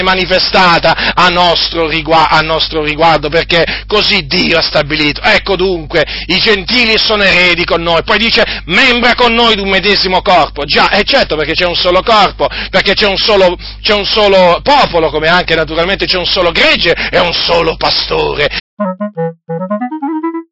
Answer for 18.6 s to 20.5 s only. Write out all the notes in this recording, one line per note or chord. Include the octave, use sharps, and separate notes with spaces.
G#3
F#3
G#3
E3
E3
F#3
G#3
B3
D#4
C#4
E4
D#4
E4
E4